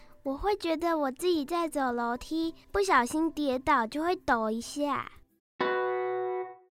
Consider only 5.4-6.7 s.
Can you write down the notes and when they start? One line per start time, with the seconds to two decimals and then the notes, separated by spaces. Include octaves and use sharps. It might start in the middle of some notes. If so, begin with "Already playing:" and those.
5.61 F#4 B4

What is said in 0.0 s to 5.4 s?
我会觉得我自己在走楼梯，不小心跌倒就会抖一下。